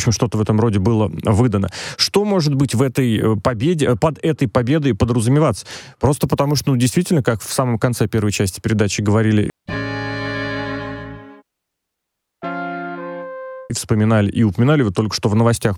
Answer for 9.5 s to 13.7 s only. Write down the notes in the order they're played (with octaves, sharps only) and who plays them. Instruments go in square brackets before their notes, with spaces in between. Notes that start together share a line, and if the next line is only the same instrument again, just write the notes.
[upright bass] A1 D#3 [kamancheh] G#3 C#4 [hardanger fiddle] D5
[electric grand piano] F3 C#4 F4 [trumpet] F5
[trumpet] C5